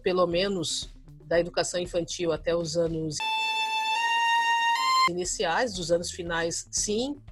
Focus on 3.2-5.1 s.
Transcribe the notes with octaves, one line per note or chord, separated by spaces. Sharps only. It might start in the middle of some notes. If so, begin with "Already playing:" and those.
Already playing: A5
A#5
C6